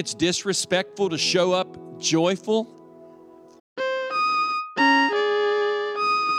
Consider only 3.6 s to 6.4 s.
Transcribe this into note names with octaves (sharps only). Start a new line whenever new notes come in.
C5
D#6
C#4 A#5
G#4 D5
D#6